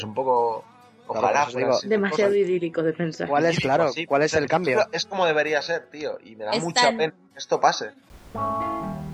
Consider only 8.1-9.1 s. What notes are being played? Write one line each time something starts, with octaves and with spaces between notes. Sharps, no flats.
G#2 A3 C#4
E4 F5
D#2 G3